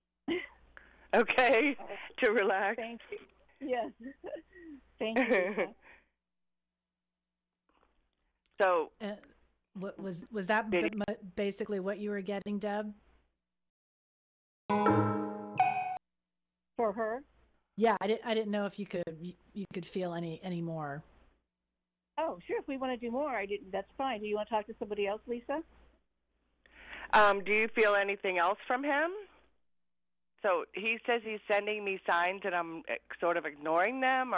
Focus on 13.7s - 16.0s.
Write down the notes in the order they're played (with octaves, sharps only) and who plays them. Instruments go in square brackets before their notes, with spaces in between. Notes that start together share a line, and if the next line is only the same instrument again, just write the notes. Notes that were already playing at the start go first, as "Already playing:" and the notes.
[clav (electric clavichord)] G#3 B4
[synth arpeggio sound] A2 D#4 A4
F#5 D#7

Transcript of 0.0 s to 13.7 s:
Okay. to relax. Thank you. Yes. Thank you. So Uh, what was was that b- m- basically what you were getting, Deb?